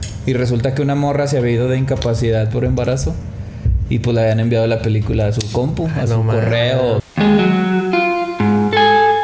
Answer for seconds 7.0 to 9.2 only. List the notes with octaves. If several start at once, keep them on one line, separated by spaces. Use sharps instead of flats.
D#2 G#3
F#3
F4
G#2
A4 G#5